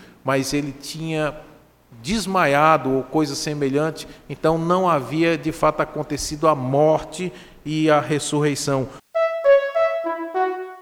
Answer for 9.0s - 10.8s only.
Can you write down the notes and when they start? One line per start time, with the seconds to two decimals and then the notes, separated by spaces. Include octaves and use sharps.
9.15 E5
9.45 C#5
9.75 E5
10.05 E4
10.35 F#4